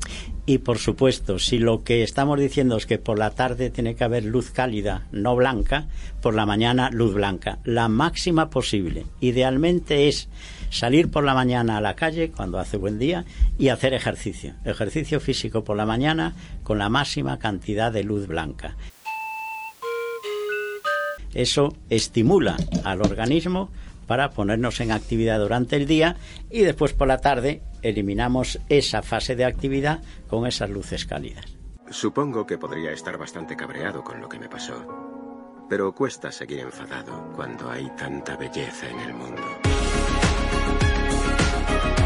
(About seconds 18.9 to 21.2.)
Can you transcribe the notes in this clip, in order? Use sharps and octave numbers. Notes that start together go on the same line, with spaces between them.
A5
A#4 C6
G#4
F#6 E7
D5 D#6 G6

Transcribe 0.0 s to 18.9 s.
Y por supuesto, si lo que estamos diciendo es que por la tarde tiene que haber luz cálida, no blanca, por la mañana luz blanca, la máxima posible. Idealmente es salir por la mañana a la calle cuando hace buen día y hacer ejercicio. Ejercicio físico por la mañana con la máxima cantidad de luz blanca.